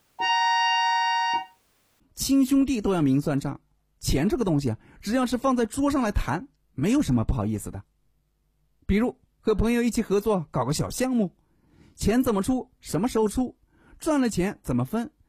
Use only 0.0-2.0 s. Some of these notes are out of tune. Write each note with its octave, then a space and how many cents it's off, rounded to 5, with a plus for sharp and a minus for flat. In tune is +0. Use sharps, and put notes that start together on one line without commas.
F#5 +30 A#5 +0